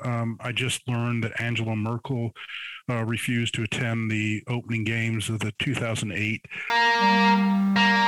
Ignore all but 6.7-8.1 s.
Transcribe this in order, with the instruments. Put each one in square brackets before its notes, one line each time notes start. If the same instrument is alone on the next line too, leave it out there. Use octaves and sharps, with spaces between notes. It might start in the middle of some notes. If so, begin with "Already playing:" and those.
Already playing: [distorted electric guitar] A#3
[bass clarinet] G3
[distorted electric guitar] A#3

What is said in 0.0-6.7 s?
Um, I just learned that Angela Merkel uh, refused to attend the opening games of the 2008